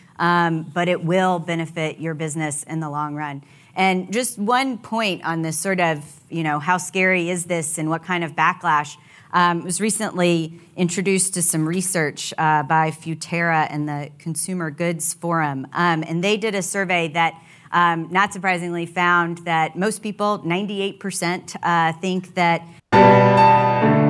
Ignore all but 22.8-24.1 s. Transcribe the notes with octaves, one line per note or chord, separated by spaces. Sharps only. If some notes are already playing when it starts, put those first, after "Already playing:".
B2 G3 B3 A5
A5
D3 A3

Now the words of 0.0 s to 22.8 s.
um, but it will benefit your business in the long run. And just one point on this sort of, you know, how scary is this and what kind of backlash? Um, was recently introduced to some research uh, by Futerra and the Consumer Goods Forum. Um, and they did a survey that, um, not surprisingly, found that most people, 98%, uh, think that